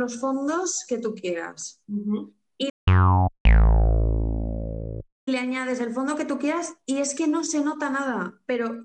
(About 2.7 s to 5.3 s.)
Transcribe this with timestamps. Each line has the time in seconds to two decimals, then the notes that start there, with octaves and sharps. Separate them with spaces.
2.87 F#2
3.45 A1